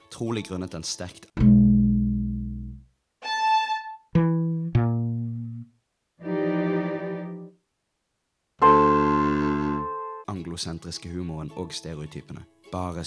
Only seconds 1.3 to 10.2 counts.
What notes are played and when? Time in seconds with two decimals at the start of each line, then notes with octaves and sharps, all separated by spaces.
1.37 B1 G#3
3.24 A5
4.15 E3
4.75 A#2
6.23 E3 F3 D#4 G4 D5
8.62 D2 A4 C5 A5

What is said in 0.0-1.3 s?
Trolig grunnet den sterkt